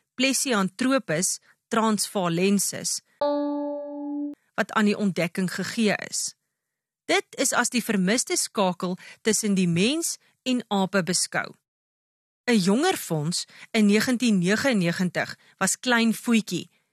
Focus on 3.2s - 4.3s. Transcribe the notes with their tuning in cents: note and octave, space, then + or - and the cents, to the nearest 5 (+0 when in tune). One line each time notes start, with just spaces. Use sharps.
D4 -20 G#5 +15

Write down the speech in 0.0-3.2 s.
Plesianthropus transvalensis